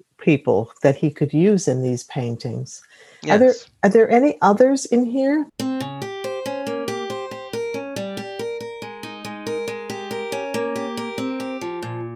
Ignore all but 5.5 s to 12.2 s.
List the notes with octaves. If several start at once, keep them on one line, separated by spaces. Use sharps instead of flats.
C4
C#3
G4
C5
C#4
A#3
G4
C5
G4
A#4
C#4
G3
G4
A#4
A#4
G#3
D#4
G#3
A#4
G#3
G4
A#4
C#4
A#3
G4
A#4
C4
G4
F3
A#2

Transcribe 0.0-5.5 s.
people that he could use in these paintings. Yes. Are there are there any others in here